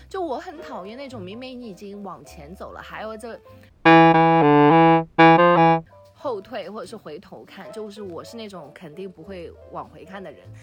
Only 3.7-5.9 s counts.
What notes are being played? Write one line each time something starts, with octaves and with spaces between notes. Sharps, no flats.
E3
E3
D3
E3
E3
F3
E3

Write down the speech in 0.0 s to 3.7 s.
就我很讨厌那种明明你已经往前走了，还要这。